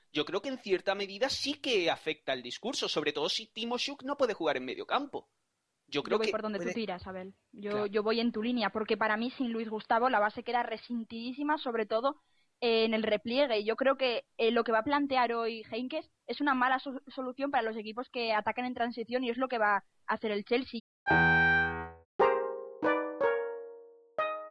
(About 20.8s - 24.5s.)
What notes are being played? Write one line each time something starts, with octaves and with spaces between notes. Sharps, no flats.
E2 G5 G#5
G4 G#4 A#4 C5 A#5
D#4 B4 D5
A#4 C#5
D#5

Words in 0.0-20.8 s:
Yo creo que en cierta medida sí que afecta el discurso, sobre todo si Timo Shuk no puede jugar en medio campo. Yo creo voy por donde tú tiras, Abel. Yo, yo voy en tu línea, porque para mí sin Luis Gustavo la base queda resentidísima, sobre todo en el repliegue. Yo creo que eh, lo que va a plantear hoy Heinkes es una mala solución para los equipos que atacan en transición y es lo que va hacer el Chelsea